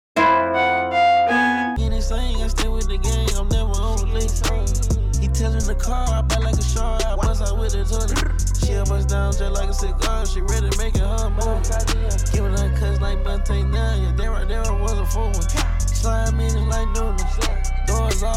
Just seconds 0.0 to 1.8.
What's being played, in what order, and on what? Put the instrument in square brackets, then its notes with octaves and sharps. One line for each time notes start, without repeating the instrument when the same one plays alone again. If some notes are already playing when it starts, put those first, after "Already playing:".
[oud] F2 E4 C5
[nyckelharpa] F#5
F5
B3 G#5